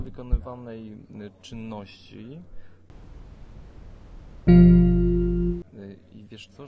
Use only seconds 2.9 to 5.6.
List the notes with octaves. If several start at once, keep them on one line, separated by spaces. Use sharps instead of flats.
G1 B2 F3 F4